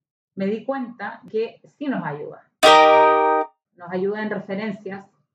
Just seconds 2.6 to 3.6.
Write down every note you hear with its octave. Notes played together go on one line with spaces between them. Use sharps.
D#4 G4 A#4 D#5